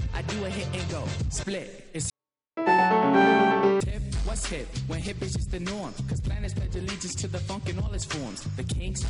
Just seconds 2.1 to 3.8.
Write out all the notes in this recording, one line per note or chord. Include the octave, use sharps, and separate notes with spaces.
E4
F#3 F#4 A5
F#3 F#4
A3 A4
C#3 C#4
G3 G4 G5
A3 A4
G3 G4
A3 A4
G3 G4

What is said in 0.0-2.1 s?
I do a hit and go. Split, it's